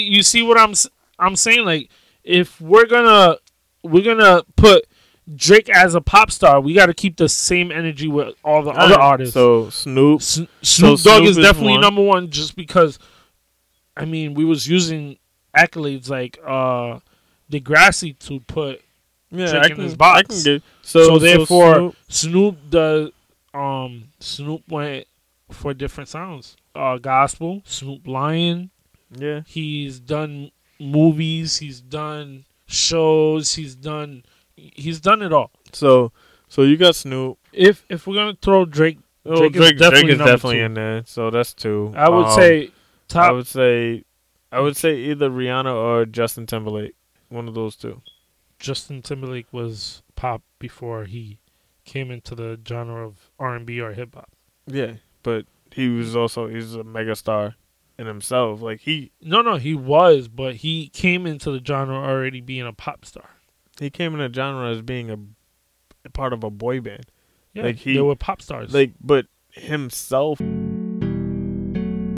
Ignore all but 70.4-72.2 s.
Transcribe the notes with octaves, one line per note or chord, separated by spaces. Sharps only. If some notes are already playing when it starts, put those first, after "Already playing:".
Already playing: G1 C#3 F#3 A3
E1 E2 B2 E3 G3
F#3 A3